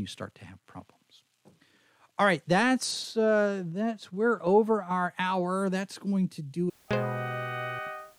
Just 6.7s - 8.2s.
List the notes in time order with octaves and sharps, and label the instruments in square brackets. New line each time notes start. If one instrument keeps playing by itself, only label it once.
[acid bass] B2 [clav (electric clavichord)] G#3 C5 [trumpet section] G4 D#5 F#5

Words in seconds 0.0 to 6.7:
you start to have problems. All right, that's uh, that's we're over our hour. That's going to do